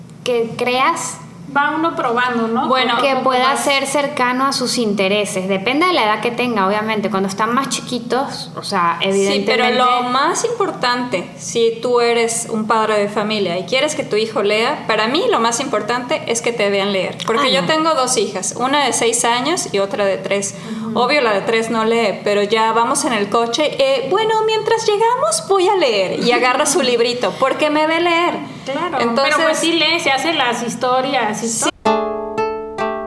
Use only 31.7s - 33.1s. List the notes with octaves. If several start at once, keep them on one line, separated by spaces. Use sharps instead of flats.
A3 D4 G#4
A4
A3 G4